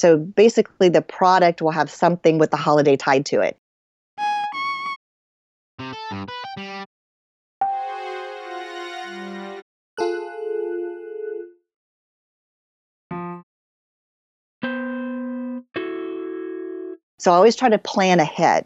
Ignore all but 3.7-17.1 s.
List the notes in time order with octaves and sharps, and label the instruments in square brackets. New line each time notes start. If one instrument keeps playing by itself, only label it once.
[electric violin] G#5
C#6
[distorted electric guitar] C3
A4
G2
B4
G5
G3
[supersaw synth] F#4 G#4 C5 [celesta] G5
[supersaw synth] F4 F#5 A#6
G3
[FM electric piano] F4 G#4 A4 F#6
[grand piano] F3
[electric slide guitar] B3 C5
E4 F#4 A4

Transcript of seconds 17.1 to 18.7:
So I always try to plan ahead.